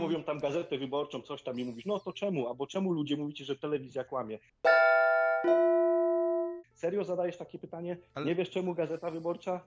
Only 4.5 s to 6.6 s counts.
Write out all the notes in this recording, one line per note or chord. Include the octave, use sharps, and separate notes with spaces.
B4 E5 G5 F6 A6
F4 E5